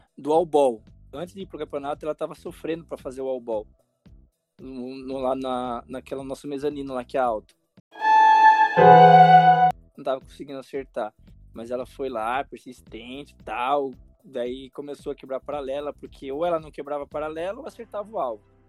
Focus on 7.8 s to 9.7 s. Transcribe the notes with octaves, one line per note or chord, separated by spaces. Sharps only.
G#5 A5
E3 G#4 B4 C5 F#5